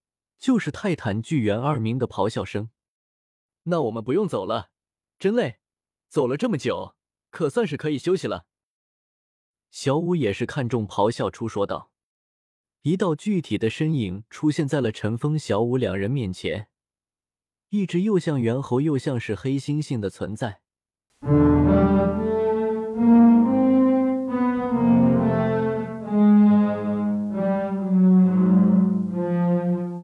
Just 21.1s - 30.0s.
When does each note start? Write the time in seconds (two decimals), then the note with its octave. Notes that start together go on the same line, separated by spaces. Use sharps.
21.23 E2 B2 D3
21.67 G3
22.11 A3
22.98 G#2 A#3
23.42 C4
24.29 B3
24.72 F2 C3 A#3
25.17 A3
26.04 G#3
26.47 G#2
27.35 G3
27.78 F#3
28.21 G#2
29.10 F3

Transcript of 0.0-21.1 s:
就是泰坦巨猿二明的咆哮声。那我们不用走了，真累，走了这么久，可算是可以休息了。”小五也是看中咆哮出说道：“一道具体的身影出现在了陈峰、小五两人面前。”一只又像猿猴又像是黑猩猩的存在，